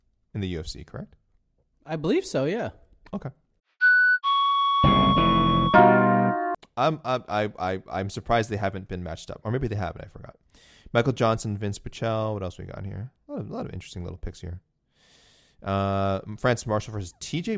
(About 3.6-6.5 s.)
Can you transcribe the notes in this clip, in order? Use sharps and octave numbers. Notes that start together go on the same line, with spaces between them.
F#6
C#6
F#1 C2 A2
F1 E3
B2 G3 D#4 F4 F#4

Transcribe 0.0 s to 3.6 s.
in the UFC, correct? I believe so. Yeah. Okay.